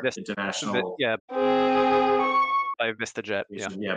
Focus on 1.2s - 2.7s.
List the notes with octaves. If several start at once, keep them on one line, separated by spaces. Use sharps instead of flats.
C4 G#4
C#6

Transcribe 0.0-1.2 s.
Vis- international. yeah,